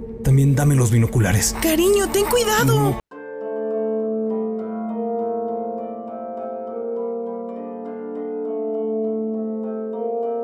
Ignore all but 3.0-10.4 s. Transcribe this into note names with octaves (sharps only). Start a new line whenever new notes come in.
D3 C5
A3
D5
A3
A2
G3 D#5 F5
A2 F5
A#3 D#5
A2
F3
C3 D5
C3
C3
A#2
G3
G3
D5
D3 D#5
D3 F5
D3 D#5
A3
A3
A2
C3
C3
A#3
C3 D5